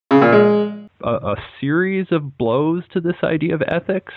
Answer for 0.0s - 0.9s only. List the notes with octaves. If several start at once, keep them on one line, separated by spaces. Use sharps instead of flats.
C#3
A#2
G#3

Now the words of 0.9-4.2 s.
a, a series of blows to this idea of ethics?